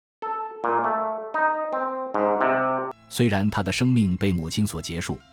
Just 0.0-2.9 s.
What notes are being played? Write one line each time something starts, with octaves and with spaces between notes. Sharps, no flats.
A4
A#2
A3
D#4
C4
G#2
C3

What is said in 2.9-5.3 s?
虽然他的生命被母亲所结束，